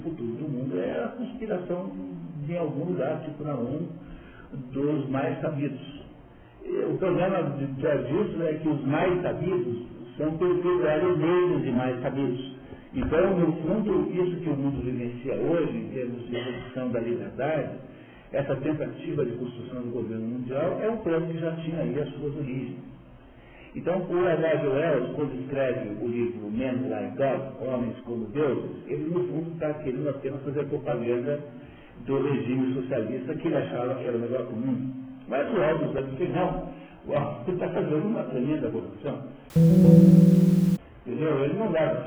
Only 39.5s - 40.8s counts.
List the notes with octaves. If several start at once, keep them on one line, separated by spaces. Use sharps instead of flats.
E3
F#3
E3
F#3
E3